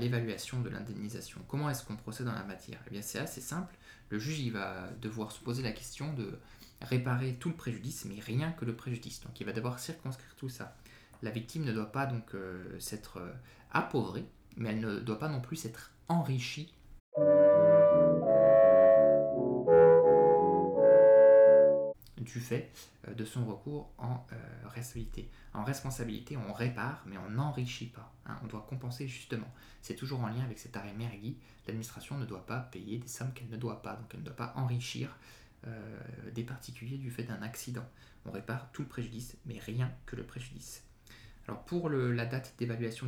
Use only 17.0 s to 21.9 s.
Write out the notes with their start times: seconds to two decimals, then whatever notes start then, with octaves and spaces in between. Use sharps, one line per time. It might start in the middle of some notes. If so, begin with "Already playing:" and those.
17.16 F#2 D3 B4 D5
17.52 G#2 E3
17.88 E2 D3
18.24 C#2 C#3 E3 C#5 E5
18.59 F#2 D3
18.96 D2 D3
19.31 C#2 B2
19.66 G#2 E3 G#4 B4
20.02 D2 C#3 E3 G#4 B4
20.38 F#2 E3
20.74 D2 C#3 E3 A4 C#5
21.10 D2 D3
21.46 D2 D3